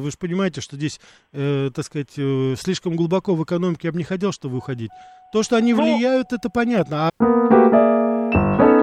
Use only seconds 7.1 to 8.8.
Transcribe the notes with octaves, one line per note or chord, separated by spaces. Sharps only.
A#3 B3 A#4
A3 A#3 F#4 G4 B4
A#3 G#4 D5 E5
G1 E7
B3 C#4 D#4 A4 C#5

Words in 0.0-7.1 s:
Вы же понимаете, что здесь, э, так сказать, э, слишком глубоко в экономике я бы не хотел, чтобы уходить. То, что они ну, влияют, это понятно.